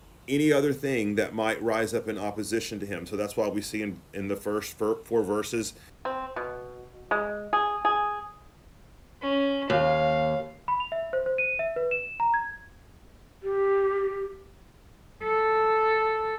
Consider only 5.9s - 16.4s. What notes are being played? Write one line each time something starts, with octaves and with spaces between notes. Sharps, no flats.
C4
B2
G#3
G#4
G#4
C#4
D#2 F5
B5
F7
E5
C5
C5
D#7
E5
B4
E7
A#5
G#6
G4
A4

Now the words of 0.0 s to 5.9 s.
any other thing that might rise up in opposition to him. So that's why we see in, in the first four verses,